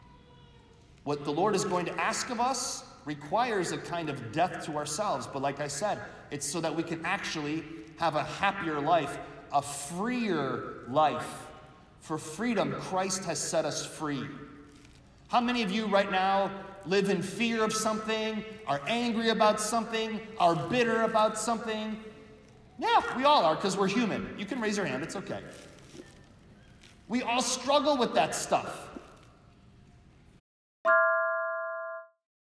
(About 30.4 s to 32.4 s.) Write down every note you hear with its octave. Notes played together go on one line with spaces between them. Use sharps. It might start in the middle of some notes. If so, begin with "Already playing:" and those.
E5 C6 D6 F6 G#6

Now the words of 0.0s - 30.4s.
What the Lord is going to ask of us requires a kind of death to ourselves. But like I said, it's so that we can actually have a happier life, a freer life. For freedom, Christ has set us free. How many of you right now live in fear of something, are angry about something, are bitter about something? Yeah, we all are because we're human. You can raise your hand, it's okay. We all struggle with that stuff,